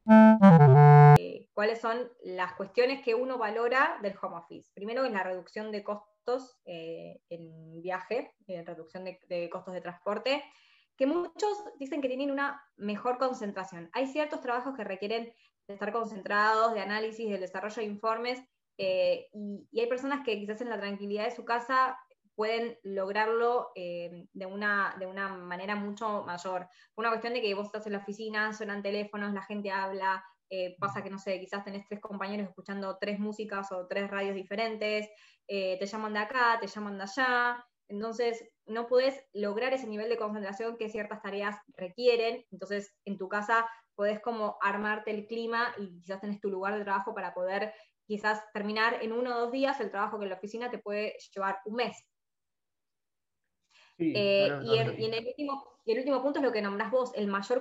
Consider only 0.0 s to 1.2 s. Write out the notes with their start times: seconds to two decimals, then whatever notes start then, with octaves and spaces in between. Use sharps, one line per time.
0.09 A3
0.42 G3
0.50 E3
0.59 D3
0.67 C3
0.75 D3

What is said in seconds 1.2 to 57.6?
cuáles son las cuestiones que uno valora del home office. Primero es la reducción de costos en viaje, reducción de, costos de transporte que muchos dicen que tienen una mejor concentración. Hay ciertos trabajos que requieren estar concentrados, de análisis, del desarrollo de informes, eh, y, hay personas que quizás en la tranquilidad de su casa pueden lograrlo eh, de, una, de una manera mucho mayor. Una cuestión de que vos estás en la oficina, suenan teléfonos, la gente habla, eh, pasa que, no sé, quizás tenés tres compañeros escuchando tres músicas o tres radios diferentes, te llaman de acá, te llaman de allá, entonces no puedes lograr ese nivel de concentración que ciertas tareas requieren, entonces en tu casa podés como armarte el clima y quizás tenés tu lugar de trabajo para poder quizás terminar en uno o dos días el trabajo que en la oficina te puede llevar un mes. Eh, y, en el último, el último punto es lo que nombrás vos, el mayor